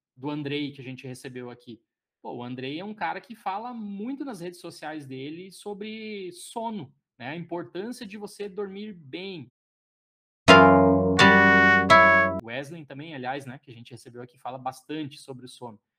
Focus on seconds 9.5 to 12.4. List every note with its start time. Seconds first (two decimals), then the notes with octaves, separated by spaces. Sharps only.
10.48 F#2 E3 F4 F5
11.19 G3 F#4 D5
11.90 E4 C#5